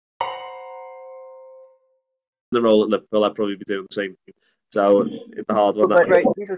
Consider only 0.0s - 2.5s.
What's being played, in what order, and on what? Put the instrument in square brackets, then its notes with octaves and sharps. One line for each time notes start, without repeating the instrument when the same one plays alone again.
[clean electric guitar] C5 F#5 A#5 B5